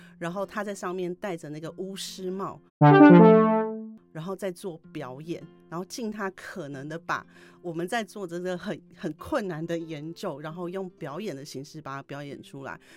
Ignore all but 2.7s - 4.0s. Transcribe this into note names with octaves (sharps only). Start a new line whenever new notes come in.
D3
G4
D4
F3
A3